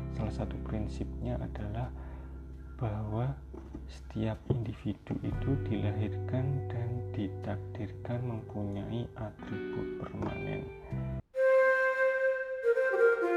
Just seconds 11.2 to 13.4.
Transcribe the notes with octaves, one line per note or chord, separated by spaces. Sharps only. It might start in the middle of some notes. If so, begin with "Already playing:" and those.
C5
A#4
C5
G4
A#4
F4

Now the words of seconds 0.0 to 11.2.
salah satu prinsipnya adalah bahwa setiap individu itu dilahirkan dan ditakdirkan mempunyai atribut permanen.